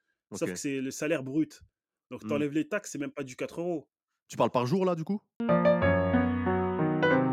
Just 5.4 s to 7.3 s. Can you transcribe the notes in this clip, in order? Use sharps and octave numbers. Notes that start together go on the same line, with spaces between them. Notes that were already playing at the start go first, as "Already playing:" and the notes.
Already playing: A#3
F3 D5
D5
F#2 C#5
B3
F#3
D#3
B4
C3 C5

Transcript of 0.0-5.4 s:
€. Sauf que c'est le salaire brut. Donc tu Mmh. enlèves les taxes, c'est même pas du 4 €. Tu parles par jour, là, du coup?